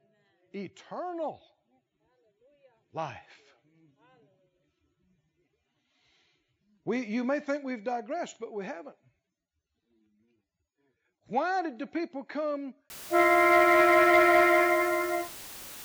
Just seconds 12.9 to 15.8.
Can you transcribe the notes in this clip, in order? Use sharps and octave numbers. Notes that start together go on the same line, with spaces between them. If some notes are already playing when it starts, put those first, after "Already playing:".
E4 F4 D#5 F5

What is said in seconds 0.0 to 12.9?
Eternal life. We, you may think we've digressed, but we haven't. Why did the people come